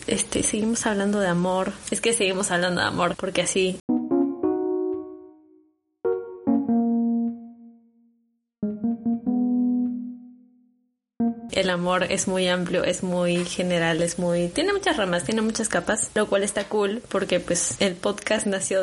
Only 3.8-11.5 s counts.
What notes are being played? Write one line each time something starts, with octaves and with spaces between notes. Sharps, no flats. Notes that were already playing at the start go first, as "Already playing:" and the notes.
B3 D#4
C#4 F4
D#4 F#4
F#4 A#4
A#3 C#4
A#3
G#3
A#3
A#3
G#3 B3
A#3